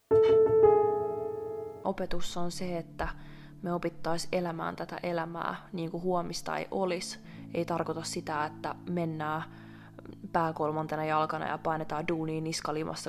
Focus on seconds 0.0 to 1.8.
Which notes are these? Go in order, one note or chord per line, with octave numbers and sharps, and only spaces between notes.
A4
A4
A4
G#4